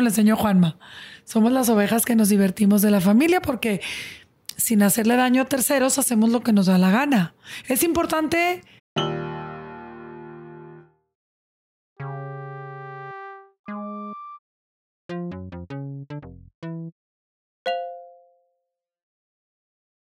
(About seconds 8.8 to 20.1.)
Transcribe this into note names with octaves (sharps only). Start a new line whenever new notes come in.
D#2 A#2 G3 E6 F#7 G7
C#3 G4
G#3 D6
F3
F#2
F2
C#3
D3
F1
E3
C5 F5 F7